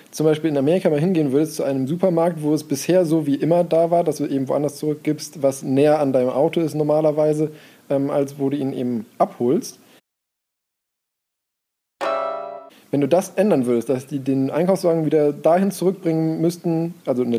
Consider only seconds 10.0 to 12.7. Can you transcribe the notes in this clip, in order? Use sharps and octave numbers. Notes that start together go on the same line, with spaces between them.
C#3 G3 E5